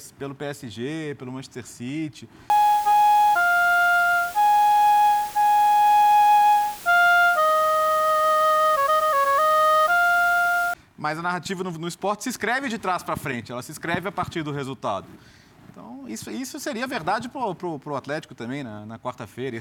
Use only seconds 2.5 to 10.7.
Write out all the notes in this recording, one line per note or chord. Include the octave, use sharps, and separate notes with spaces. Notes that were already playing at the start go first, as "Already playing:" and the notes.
Already playing: G#5
G#5
F5
G#5
G#5
F5
D#5
C#5
D#5
D#5
C#5
C#5
D#5
F5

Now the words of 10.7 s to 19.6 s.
Mas a narrativa no, no esporte se escreve de trás para frente, ela se escreve a partir do resultado. Então, isso, isso seria verdade para o Atlético também na, na quarta-feira.